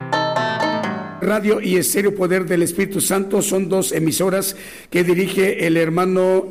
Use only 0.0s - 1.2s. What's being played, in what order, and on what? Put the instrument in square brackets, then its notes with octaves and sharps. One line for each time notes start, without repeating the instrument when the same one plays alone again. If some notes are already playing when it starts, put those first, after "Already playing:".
Already playing: [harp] C3 E3
[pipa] D#4 A4
[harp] B2 [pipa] A3
[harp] A2
[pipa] D#4 A4
[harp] A2
[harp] G2 [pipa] F#3